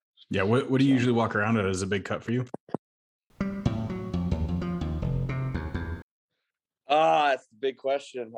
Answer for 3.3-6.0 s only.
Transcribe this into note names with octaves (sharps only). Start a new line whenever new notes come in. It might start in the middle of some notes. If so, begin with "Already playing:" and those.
G3
A2
F#3
F2
D#2
F2
F3
D#2
F1
C3
D#2
E2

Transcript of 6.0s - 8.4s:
Ah, that's the big question.